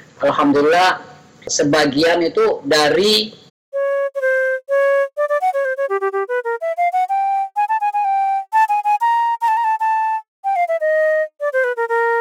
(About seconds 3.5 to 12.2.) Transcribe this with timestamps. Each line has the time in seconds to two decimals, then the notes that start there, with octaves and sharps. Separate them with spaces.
3.73 C#5
4.15 C#5
4.21 C5
4.69 C#5
5.17 D5
5.29 D5
5.41 F#5
5.54 C#5
5.65 C5
5.77 C#5
5.89 G4
6.01 G4
6.12 G4
6.28 B4
6.44 A#4
6.61 E5
6.77 F5
6.93 F#5
7.09 G5
7.56 G#5
7.69 A5
7.81 G#5
7.93 G#5
8.04 G5
8.53 A5
8.69 G#5
8.84 G#5
9.01 A#5
9.41 A#5
9.48 A5
9.57 A#5
9.64 A5
9.80 A5
10.44 G5
10.56 F5
10.68 E5
10.81 D#5
11.40 D5
11.53 C5
11.64 B4
11.77 A#4
11.89 A#4